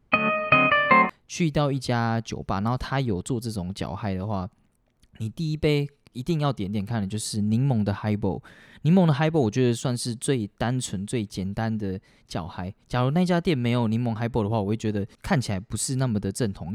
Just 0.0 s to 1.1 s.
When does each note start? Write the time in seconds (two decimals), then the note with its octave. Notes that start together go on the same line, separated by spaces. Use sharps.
0.13 D3 F#3 A3 C4 D#5
0.52 D3 F#3 C4 D#5
0.72 D5
0.91 F#3 A3 C4 C5